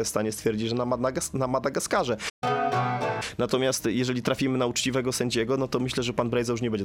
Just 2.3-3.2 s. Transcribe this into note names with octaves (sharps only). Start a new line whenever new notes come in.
C#3 F#3 B3 A4
B2 G3 B3 F#4
A2 E3 A3 D4